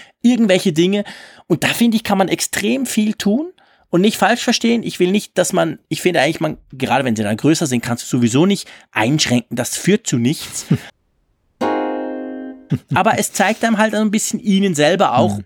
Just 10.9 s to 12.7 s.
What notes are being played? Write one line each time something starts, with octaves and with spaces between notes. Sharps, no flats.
C4 D#4 F4 F#4 G#4 A#4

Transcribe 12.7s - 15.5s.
Aber es zeigt einem halt ein bisschen ihnen selber auch, mhm.